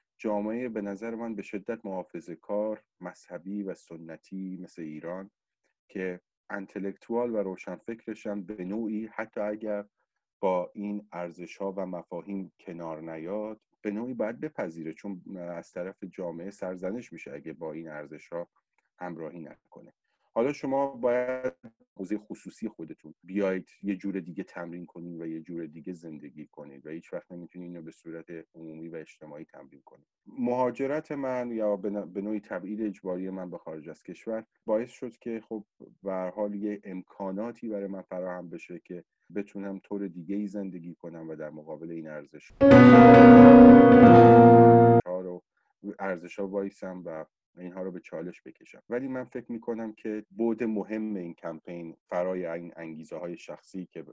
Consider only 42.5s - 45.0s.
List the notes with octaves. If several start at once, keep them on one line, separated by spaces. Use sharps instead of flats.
C#4
B2 B3
A#3
C#4
B3
B2 C#4
B3
B3
A#2 F3 A#3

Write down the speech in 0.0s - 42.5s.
جامعه به نظر من به شدت محافظه کار مذهبی و سنتی مثل ایران که انتلکتوال و روشنفکرشن به نوعی حتی اگر با این ارزش ها و مفاهیم کنار نیاد به نوعی باید بپذیره چون از طرف جامعه سرزنش میشه اگه با این ارزش ها همراهی نکنه. حالا شما باید حوزه خصوصی خودتون بیاید یه جور دیگه تمرین کنید و یه جور دیگه زندگی کنید و هیچ وقت نمی‌تونید اینو به صورت عمومی و اجتماعی تمرین کنید. مهاجرت من یا به نوعی تبعید اجباری من به خارج از کشور باعث شد که خب به حال یه امکاناتی برای من فراهم بشه که بتونم طور دیگه ای زندگی کنم و در مقابل این ارزش